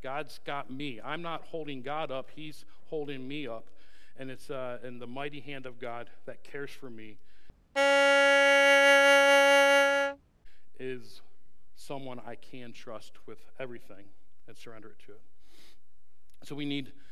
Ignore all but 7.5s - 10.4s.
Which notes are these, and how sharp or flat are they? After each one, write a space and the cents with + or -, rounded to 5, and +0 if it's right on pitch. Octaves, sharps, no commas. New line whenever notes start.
C#4 +15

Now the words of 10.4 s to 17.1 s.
is someone I can trust with everything and surrender it to it. So we need